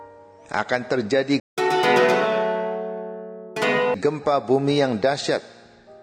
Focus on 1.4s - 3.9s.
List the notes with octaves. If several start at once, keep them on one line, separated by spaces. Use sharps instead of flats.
F#4 A4
F#4 A4
G#3 B3
F#3 A3
F#3 A3
A3
G#3 B3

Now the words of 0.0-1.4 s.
akan terjadi